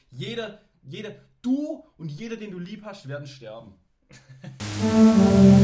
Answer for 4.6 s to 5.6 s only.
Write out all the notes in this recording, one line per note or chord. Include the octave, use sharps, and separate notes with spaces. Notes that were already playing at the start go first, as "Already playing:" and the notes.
Already playing: G#2
A3
F2 C3 G3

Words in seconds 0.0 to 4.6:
Jeder, jeder, du und jeder, den du lieb hast, werden sterben.